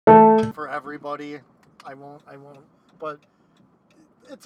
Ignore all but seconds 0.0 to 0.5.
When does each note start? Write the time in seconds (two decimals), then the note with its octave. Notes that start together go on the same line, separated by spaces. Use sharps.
0.07 A3